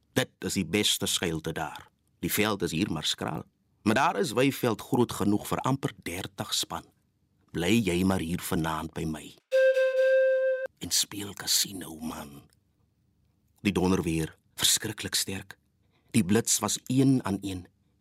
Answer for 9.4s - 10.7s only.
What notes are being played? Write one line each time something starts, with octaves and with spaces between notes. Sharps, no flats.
C5
C5
C5